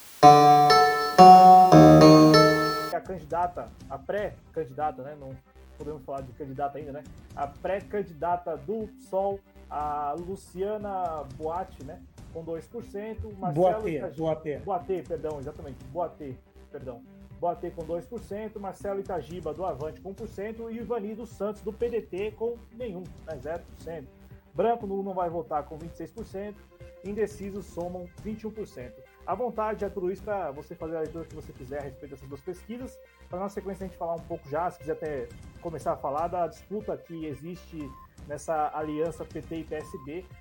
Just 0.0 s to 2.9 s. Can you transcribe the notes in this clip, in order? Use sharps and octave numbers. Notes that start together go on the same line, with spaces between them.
D3
A4
F#3
D#2
D#3
A4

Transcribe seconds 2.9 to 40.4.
a candidata, a pré-candidata, né? Não podemos falar de candidata ainda, né? A pré-candidata do PSOL, a Luciana Boate, né? Com 2%. Marcelo Boatê, Boatê. Boatê, perdão, exatamente. Boatê, perdão. Boatê com 2%, Marcelo Itagiba do Avante com 1% e Ivani dos Santos do PDT com nenhum, né, 0%. Branco não vai votar com 26%, indecisos somam 21%. À vontade, Arthur Luiz, para você fazer a leitura que você quiser a respeito dessas duas pesquisas. Para na sequência a gente falar um pouco já, se quiser até começar a falar da disputa que existe nessa aliança PT e PSB